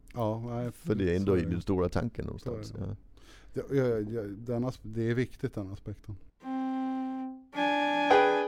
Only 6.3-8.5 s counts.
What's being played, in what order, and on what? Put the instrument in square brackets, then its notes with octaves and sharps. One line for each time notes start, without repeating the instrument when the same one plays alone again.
[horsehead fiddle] C4
D4 G#5
[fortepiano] G#4 B4 G5